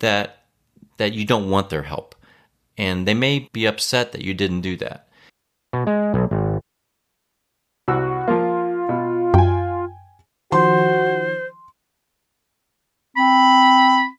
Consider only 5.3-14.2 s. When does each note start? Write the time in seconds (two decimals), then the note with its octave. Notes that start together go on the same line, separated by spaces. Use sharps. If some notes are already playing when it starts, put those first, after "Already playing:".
5.73 B2
5.87 G#3
6.14 B1
6.31 G#1
7.88 C2 F#4 E6
8.28 F3 A#3 F4
8.89 B2
9.34 F#2 G5 G#5
10.52 D#3 F3 F#4 C5 C6
13.17 C4 B5